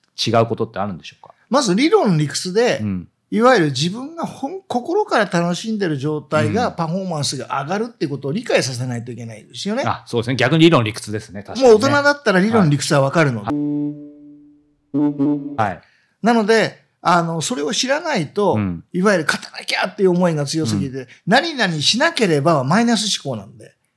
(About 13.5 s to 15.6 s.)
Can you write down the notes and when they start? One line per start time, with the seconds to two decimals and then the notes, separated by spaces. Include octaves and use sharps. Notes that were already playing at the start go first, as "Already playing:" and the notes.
Already playing: D3
14.94 C#3
14.99 D3
15.19 C#3
15.26 D3